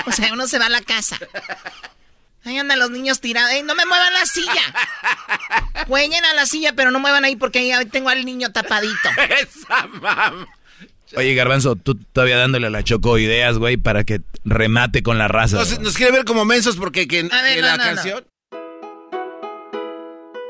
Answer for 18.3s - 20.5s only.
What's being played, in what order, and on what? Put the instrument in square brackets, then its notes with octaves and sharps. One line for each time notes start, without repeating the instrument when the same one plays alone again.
[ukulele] E4 G#4 B4
G#4 G#5
E4 F#4 G#4 B4 F#5
G#4 G#5
E4 G#4 B4
B4